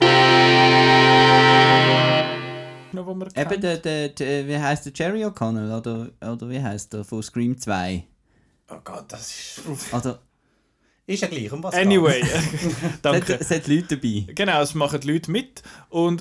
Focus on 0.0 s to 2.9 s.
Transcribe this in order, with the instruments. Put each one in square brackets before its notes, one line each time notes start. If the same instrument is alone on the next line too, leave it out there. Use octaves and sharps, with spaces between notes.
[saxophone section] C3 [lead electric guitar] D#4 G4 [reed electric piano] F4 [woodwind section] A4 G5 A#5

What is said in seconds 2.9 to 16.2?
noch, wo wir Eben kennen? der, der, der, wie heißt der Jerry O'Connell? Oder, oder wie heißt der von Scream 2? Oh Gott, das ist. Also, Ist ja gleich. Um was Anyway, es hat, danke. es hat Leute dabei. Genau, es machen die Leute mit und